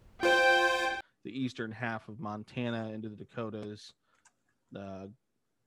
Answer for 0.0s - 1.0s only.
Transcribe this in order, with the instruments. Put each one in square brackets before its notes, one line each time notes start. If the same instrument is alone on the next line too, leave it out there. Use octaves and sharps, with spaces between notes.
[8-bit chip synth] F4 C5 [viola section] G5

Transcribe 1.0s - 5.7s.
the eastern half of Montana into the Dakotas, the